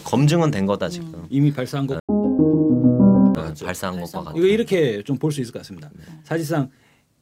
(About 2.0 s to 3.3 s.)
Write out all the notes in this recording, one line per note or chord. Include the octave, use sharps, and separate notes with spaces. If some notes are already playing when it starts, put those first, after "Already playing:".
G#3
C4
D#3
D#3
B2
B2
G3
C4